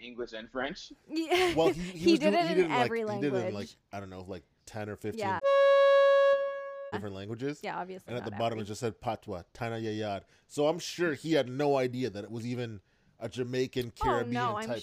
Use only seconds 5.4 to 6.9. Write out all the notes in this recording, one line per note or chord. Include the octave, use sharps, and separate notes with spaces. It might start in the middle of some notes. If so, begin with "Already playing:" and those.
C#5